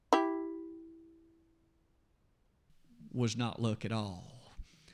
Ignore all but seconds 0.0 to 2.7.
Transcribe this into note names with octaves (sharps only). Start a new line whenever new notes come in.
E4 G4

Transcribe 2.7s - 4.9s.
was not luck at all.